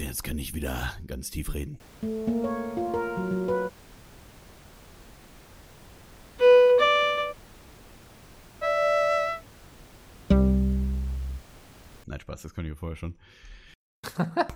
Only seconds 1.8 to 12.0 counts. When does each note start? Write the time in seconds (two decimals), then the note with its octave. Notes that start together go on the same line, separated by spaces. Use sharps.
2.03 A3
2.27 A#3
2.44 C#5
2.77 F4
2.94 A#4
3.17 F#3
3.31 F#3
3.48 B4
6.39 B4
6.80 D5
8.62 D5 E5
10.30 C2 G3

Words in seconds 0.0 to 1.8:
Jetzt kann ich wieder ganz tief reden.